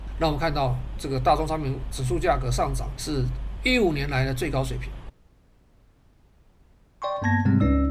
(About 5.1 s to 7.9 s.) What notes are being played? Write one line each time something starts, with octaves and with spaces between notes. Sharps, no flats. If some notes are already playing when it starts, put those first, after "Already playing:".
D5 G5 C6 C#6
G2 A#3 B3 A5 G#6 A#6
G#2 C3 G3 G#3 C4
C#2 C#4 D#4 D5 E6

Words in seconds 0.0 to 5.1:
那我们看到这个大宗商品指数价格上涨是一五年来的最高水平